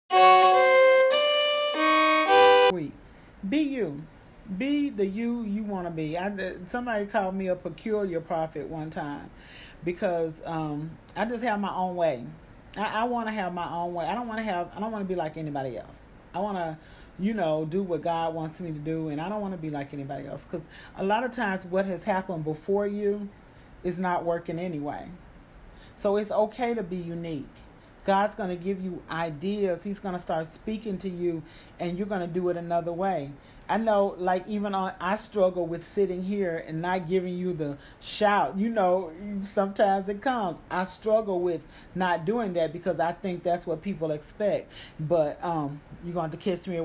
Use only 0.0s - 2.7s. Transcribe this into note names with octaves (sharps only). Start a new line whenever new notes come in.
F#4 C#5
C5
D5
D#4 C#6
G4 B4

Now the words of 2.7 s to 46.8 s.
week. Be you, be the you you want to be. I somebody called me a peculiar prophet one time because um, I just have my own way. I, I want to have my own way. I don't want to have. I don't want to be like anybody else. I want to you know, do what God wants me to do, and I don't want to be like anybody else because a lot of times what has happened before you is not working anyway. So it's okay to be unique. God's going to give you ideas. He's going to start speaking to you, and you're going to do it another way. I know, like, even on, I struggle with sitting here and not giving you the shout. You know, sometimes it comes. I struggle with not doing that because I think that's what people expect. But um, you're going to catch me at